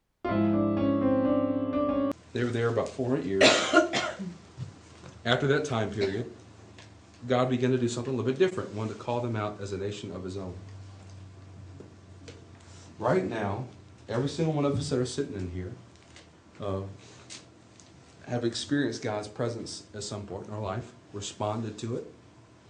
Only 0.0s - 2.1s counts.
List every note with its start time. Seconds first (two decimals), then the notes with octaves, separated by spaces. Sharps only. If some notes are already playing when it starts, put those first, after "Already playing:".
0.25 F4
0.29 G#2 F3 G#3 E4
0.53 D4
0.77 C#4
1.01 C4
1.25 D4
1.73 D4
1.89 C#4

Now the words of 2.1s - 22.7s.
they were there about 400 years. After that time period, God began to do something a little bit different, wanted to call them out as a nation of his own. Right now, every single one of us that are sitting in here uh, have experienced God's presence at some point in our life, responded to it,